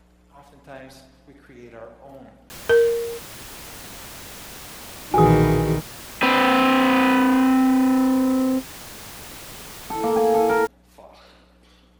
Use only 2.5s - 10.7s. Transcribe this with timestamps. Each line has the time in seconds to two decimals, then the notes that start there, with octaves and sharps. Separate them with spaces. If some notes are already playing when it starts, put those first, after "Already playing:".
2.69 A#4
5.14 B1 A#2 D#3 E3 F#4 G#4 G#5 D#6
6.23 C4 B4
9.90 A4
10.03 A#3
10.16 G#5
10.34 A4
10.49 A#4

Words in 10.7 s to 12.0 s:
fog.